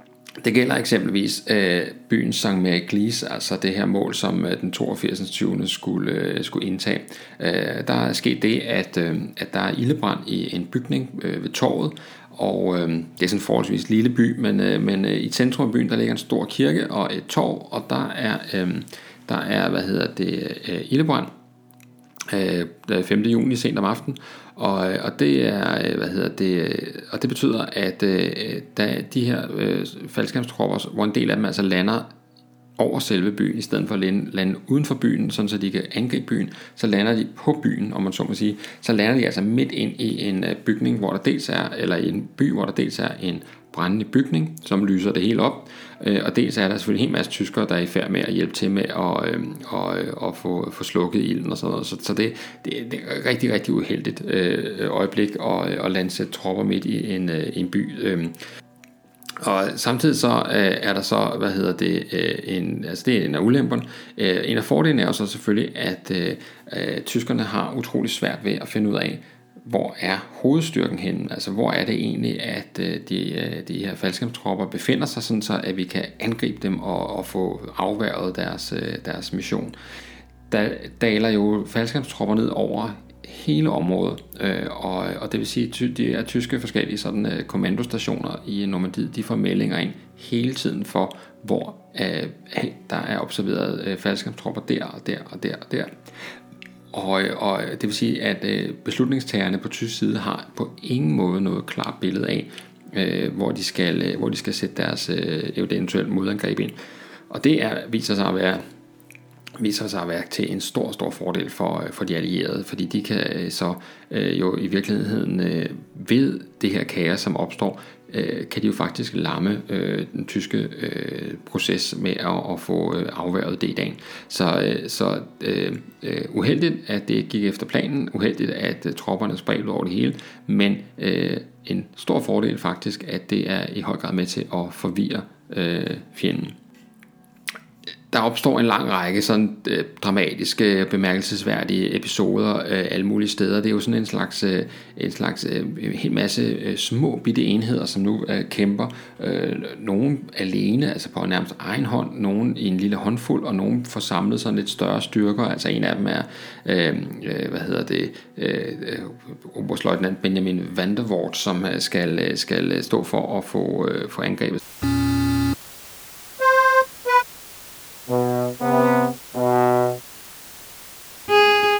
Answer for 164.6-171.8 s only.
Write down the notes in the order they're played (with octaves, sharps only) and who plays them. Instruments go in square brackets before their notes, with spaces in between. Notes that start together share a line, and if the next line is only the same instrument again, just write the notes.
[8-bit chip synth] E2 A#2 C#4
[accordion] C5
B4
[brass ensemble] B2
C3 B3
B2
[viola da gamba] G#4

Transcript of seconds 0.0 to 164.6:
Det gælder eksempelvis øh, byen St. Mary Glees, altså det her mål, som øh, den 82. 20. skulle, øh, skulle indtage. Øh, der er sket det, at, øh, at der er ildebrand i en bygning øh, ved torvet, og øh, det er sådan en forholdsvis lille by, men, øh, men øh, i centrum af byen, der ligger en stor kirke og et torv, og der er, øh, der er hvad hedder det, øh, ildebrand øh, 5. juni sent om aftenen, og, øh, og det er, øh, hvad hedder det, øh, og det betyder, at da de her øh, faldskærmstropper, hvor en del af dem altså lander over selve byen, i stedet for at lande, lande uden for byen, sådan så de kan angribe byen, så lander de på byen, om man så må sige. Så lander de altså midt ind i en bygning, hvor der dels er, eller i en by, hvor der dels er en brændende bygning, som lyser det hele op. Øh, og dels er der selvfølgelig en hel masse tyskere, der er i færd med at hjælpe til med at, øhm, øh, og, og få, få slukket ilden og sådan noget. Så, så det, det, det er rigtig, rigtig uheldigt øh, øjeblik at, øh, at landsætte tropper midt i en, øh, en by. Øhm, og samtidig så øh, er der så, hvad hedder det, en, altså det er en af ulemperne. en af fordelene er jo så selvfølgelig, at at tyskerne har utrolig svært ved at finde ud af, hvor er hovedstyrken henne? Altså hvor er det egentlig, at øh, de, øh, de her faldskabstropper befinder sig, sådan så at vi kan angribe dem og, og få afværget deres, øh, deres mission. Der daler jo faldskabstropper ned over hele området, og, og det vil sige, at de er tyske forskellige sådan, kommandostationer i Normandiet, de får meldinger ind hele tiden for, hvor uh, der er observeret uh, faldskabstropper der og der og der og der. Og, og det vil sige, at øh, beslutningstagerne på tysk side har på ingen måde noget klart billede af, øh, hvor, de skal, øh, hvor de skal sætte deres øh, modangreb ind. Og det er, viser sig at være viser sig at være til en stor, stor fordel for, øh, for de allierede, fordi de kan så øh, jo i virkeligheden øh, ved det her kaos, som opstår, øh, kan de jo faktisk lamme øh, den tyske øh, proces med at, at få øh, afværget det i dagen. Så, øh, så øh, øh, uheldigt, at det gik efter planen, uheldigt, at øh, tropperne spredte over det hele, men øh, en stor fordel faktisk, at det er i høj grad med til at forvirre øh, fjenden der opstår en lang række sådan øh, dramatiske, bemærkelsesværdige episoder øh, alle mulige steder. Det er jo sådan en slags, øh, en slags øh, en hel masse øh, små bitte enheder, som nu øh, kæmper. Øh, nogen alene, altså på nærmest egen hånd, nogen i en lille håndfuld, og nogen får samlet sådan lidt større styrker. Altså en af dem er, øh, øh hvad hedder det, øh, oberstløjtnant Benjamin Vandervoort, som øh, skal, øh, skal stå for at få, øh, få angrebet